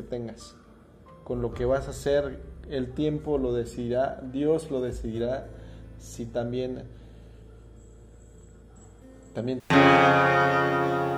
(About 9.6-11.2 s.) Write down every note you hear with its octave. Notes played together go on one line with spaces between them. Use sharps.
F2 C#3